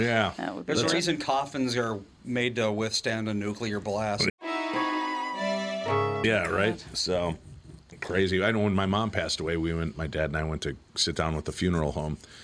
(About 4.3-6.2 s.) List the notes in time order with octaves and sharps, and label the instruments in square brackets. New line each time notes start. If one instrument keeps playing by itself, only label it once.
[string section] D#4 F#4 [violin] E4 E5
[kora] C4 C#5 [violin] B5
[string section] G3 D5 E5
[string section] G#2 [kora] C#3 C#4 A#4 [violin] E5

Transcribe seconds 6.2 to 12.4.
yeah, right. So crazy. I know when my mom passed away, we went. My dad and I went to sit down with the funeral home.